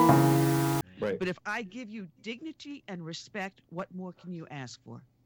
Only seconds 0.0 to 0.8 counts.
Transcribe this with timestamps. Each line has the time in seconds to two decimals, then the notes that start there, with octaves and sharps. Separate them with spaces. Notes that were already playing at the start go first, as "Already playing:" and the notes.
Already playing: E3 A#3 B5
0.09 C#3